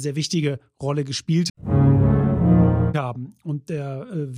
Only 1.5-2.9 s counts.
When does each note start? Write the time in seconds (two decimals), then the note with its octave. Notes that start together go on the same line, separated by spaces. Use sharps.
1.63 F#1 D#2 G#2 C#3
1.97 G#1 C#2 C#3 F#3 A3
2.37 F1 A#1 E2 D#3 F3